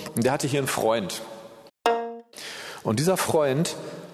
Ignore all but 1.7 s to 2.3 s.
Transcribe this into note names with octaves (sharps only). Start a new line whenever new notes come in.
A#3